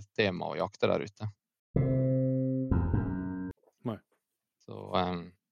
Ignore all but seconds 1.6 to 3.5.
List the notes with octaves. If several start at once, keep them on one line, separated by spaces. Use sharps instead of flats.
C3
E2
F#2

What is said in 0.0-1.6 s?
tema å jakte der ute.